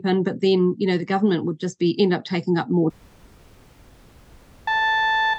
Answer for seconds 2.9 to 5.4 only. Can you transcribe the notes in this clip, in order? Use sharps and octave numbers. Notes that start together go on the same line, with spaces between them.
A5